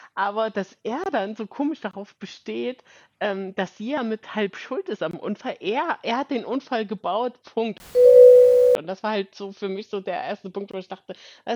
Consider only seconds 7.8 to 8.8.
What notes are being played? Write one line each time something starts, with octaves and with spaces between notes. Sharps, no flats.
B4
C#5
B4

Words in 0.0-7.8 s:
aber dass er dann so komisch darauf besteht, ähm, dass sie ja mit halb schuld ist am Unfall. Er, er hat den Unfall gebaut, Punkt.